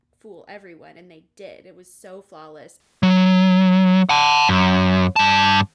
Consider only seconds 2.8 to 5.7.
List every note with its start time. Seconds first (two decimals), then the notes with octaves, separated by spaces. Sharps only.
3.03 F#3
4.09 F#5 A5
4.49 F#2
5.16 G2 A5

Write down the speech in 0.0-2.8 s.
fool everyone, and they did. It was so flawless.